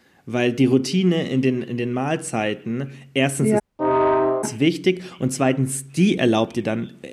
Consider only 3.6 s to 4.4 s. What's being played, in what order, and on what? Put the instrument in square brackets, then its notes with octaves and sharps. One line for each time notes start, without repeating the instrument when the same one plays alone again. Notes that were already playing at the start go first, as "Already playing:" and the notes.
[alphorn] C3 [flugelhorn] D#4